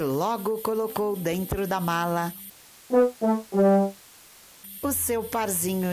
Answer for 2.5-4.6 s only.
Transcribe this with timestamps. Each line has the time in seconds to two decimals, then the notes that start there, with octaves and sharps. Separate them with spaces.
2.92 B3
3.23 A3
3.54 G3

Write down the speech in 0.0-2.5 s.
logo colocou dentro da mala